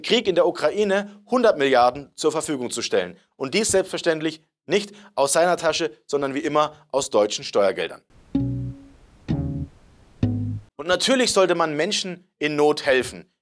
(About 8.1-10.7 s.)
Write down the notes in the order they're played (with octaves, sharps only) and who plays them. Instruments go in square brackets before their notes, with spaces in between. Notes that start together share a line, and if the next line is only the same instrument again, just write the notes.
[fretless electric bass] B1 B2 C#4
E1 D#2 C#3
G#1 G#2 B3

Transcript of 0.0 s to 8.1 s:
Krieg in der Ukraine 100 Milliarden zur Verfügung zu stellen. Und dies selbstverständlich nicht aus seiner Tasche, sondern wie immer aus deutschen Steuergeldern.